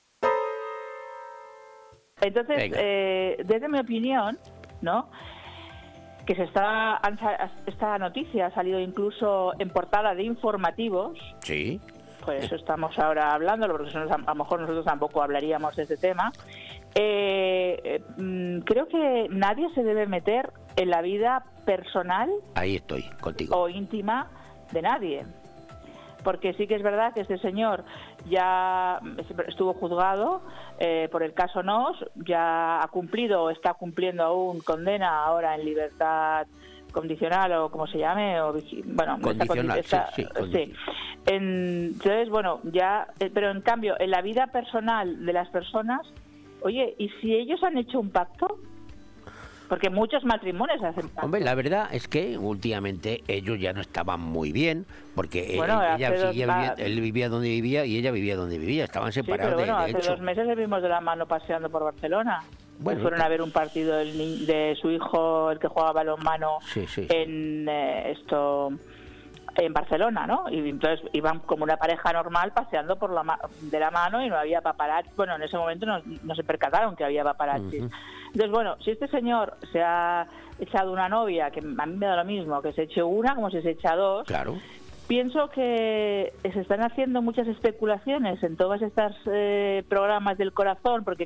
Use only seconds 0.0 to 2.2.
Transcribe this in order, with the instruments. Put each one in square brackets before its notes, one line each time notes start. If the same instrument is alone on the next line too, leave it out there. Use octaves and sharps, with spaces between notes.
[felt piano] A4 C5 C#5 A#5 B5 D#6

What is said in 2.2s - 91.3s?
Entonces, eh, desde mi opinión, ¿no? Que se está, esta noticia ha salido incluso en portada de informativos, Sí. por eso estamos ahora hablando, porque a lo mejor nosotros tampoco hablaríamos de este tema. Eh, eh, mm, creo que nadie se debe meter en la vida personal Ahí estoy, contigo. o íntima de nadie. Porque sí que es verdad que este señor ya estuvo juzgado eh, por el caso Nos, ya ha cumplido o está cumpliendo aún condena ahora en libertad condicional o como se llame, o bueno, Condicional, condi- está- sí, sí, condicional. Entonces, bueno, ya, eh, pero en cambio, en la vida personal de las personas, oye, ¿y si ellos han hecho un pacto? Porque muchos matrimonios hacen pacto. Hombre, la verdad es que últimamente ellos ya no estaban muy bien, porque eh, Bueno, ella dos seguía ma- viviendo- él vivía donde vivía y ella vivía donde vivía, estaban Sí, separados pero bueno, de, de hace hecho. dos meses le vimos de la mano paseando por Barcelona. Bueno, fueron a ver un partido de su hijo, el que jugaba balonmano, Sí, sí. en eh, esto en Barcelona, ¿no? Y entonces iban como una pareja normal paseando por la ma- de la mano y no había paparazzi. Bueno, en ese momento no, no se percataron que había paparazzi. Entonces, bueno, si este señor se ha echado una novia, que a mí me da lo mismo, que se eche una como si se echa dos, Claro. Pienso que se están haciendo muchas especulaciones en todos estos eh, programas del corazón, porque